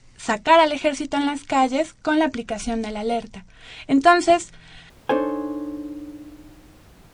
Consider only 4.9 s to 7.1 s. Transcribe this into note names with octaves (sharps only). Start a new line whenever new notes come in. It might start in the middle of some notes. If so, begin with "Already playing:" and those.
D4 D#4 A4 C5 C#5 G#5